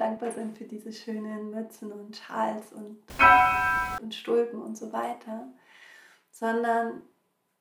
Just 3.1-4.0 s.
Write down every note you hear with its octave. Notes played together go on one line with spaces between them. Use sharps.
F#5 B5 E6 G6 C#7 D#7